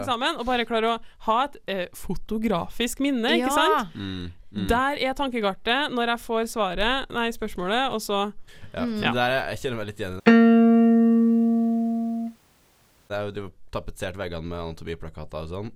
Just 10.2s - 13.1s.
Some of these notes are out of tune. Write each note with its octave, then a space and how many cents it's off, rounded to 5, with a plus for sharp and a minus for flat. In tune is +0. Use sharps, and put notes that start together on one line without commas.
A#3 -25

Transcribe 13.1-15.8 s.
Det er jo har tapetsert veggene med anatomiplakater og sånn.